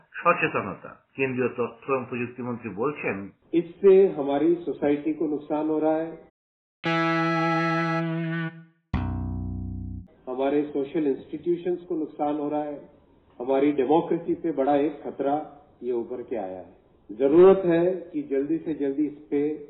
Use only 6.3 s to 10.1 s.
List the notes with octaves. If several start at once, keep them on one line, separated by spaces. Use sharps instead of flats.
E3 E5 G#5
B1 F#2